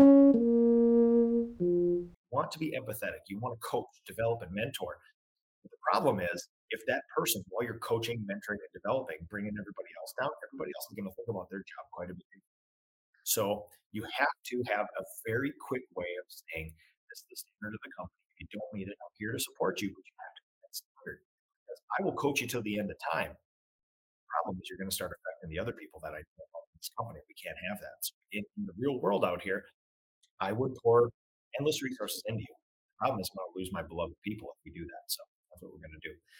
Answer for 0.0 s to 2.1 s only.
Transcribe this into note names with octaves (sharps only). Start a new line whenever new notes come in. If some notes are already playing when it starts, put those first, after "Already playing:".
Already playing: C#4
A#3
F3